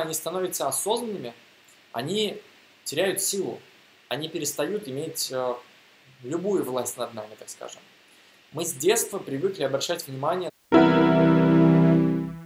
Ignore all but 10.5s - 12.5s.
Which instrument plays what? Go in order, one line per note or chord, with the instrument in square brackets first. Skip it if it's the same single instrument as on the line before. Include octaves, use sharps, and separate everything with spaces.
[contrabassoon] C2 [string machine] E3 [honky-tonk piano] B3 E4 A#4